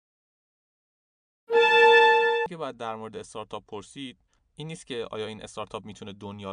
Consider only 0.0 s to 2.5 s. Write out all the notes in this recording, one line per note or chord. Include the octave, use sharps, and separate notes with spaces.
A#4 A5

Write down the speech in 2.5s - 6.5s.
که باید در مورد استارتاپ پرسید این نیست که آیا این استارتاپ می‌تونه دنیا